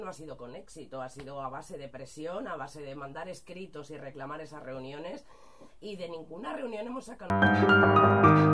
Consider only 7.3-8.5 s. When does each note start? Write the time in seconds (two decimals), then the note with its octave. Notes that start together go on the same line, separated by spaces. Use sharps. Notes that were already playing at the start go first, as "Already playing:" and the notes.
Already playing: G2
7.42 G#2 G6
7.62 G3
7.69 F6
7.83 G#1
7.96 D#6
8.03 G#1
8.23 D#3 D6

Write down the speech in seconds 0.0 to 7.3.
no ha sido con éxito. Ha sido a base de presión, a base de mandar escritos y reclamar esas reuniones y de ninguna reunión hemos sacado